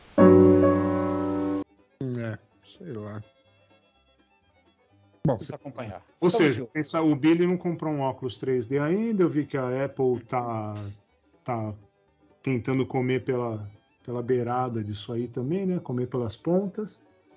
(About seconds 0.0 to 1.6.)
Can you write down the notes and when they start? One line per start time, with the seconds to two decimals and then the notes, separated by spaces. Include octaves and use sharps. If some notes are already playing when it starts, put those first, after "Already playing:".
0.18 G2 F#3 C#5
0.63 C#5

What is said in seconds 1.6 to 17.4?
é, sei lá. Bom, Vamos acompanhar. Ou seja, pensa, o Billy não comprou um óculos 3D ainda. Eu vi que a Apple tá, tá tentando comer pela, pela beirada disso aí também, né? Comer pelas pontas.